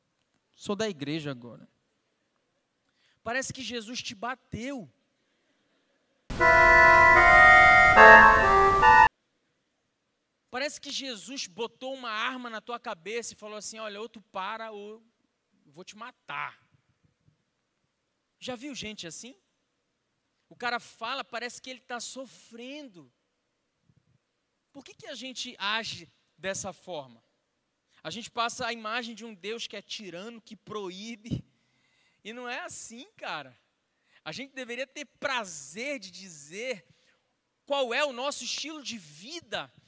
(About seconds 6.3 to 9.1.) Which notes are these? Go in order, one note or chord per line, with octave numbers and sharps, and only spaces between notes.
F4 B4 E5
D#5 F5 F#5
A3 C5 C#5 A5 A#5 E6
E6
G4
B4 A5 A#5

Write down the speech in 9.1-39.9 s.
Parece que Jesus botou uma arma na tua cabeça e falou assim: olha, ou tu para ou vou te matar. Já viu gente assim? O cara fala, parece que ele está sofrendo. Por que, que a gente age dessa forma? A gente passa a imagem de um Deus que é tirano, que proíbe. E não é assim, cara. A gente deveria ter prazer de dizer qual é o nosso estilo de vida.